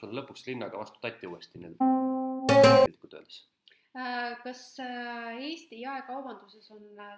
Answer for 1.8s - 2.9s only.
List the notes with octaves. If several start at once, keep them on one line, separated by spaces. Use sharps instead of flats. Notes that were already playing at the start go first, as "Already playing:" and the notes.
Already playing: C4
C#4
C4